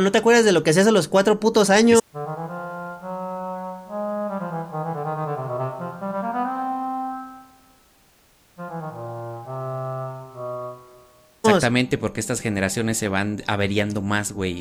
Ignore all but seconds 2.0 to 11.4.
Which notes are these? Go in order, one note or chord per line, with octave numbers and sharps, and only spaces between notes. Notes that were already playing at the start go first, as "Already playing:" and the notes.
D3
D#3
E3
F3
F#3
G#3
G3
F3
E3
D#3
E3
D3
D#3
D#3
D3
C3
B2
C3
F3
G3
G3
A#3
B3
C4
F3
E3
D#3
A#2
C3
B2